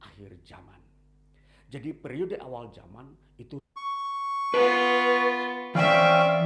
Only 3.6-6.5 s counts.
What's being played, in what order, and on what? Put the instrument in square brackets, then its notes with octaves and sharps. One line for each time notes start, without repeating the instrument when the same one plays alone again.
[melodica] C#6
[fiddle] B3 F4 [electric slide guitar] B4
[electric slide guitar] E3 G5 [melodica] C4 C#4 F5 [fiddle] D5 E5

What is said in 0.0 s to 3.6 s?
akhir zaman. Jadi periode awal zaman itu